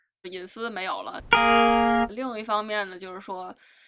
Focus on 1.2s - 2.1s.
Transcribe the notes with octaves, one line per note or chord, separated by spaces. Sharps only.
A#3 G#4 A#4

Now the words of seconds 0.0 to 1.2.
隐私没有了。